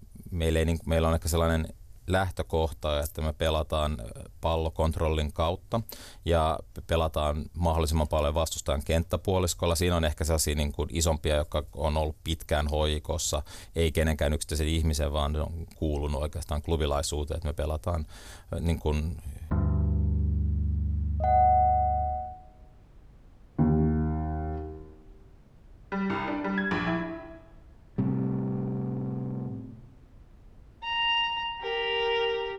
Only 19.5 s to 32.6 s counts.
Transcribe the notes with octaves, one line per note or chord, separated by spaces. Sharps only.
D2 G2
D#5 F#5
D#2
G3
C2
D4
G3
G#6
A#1
E4
A2 C3 G3
A#5
G4 A#4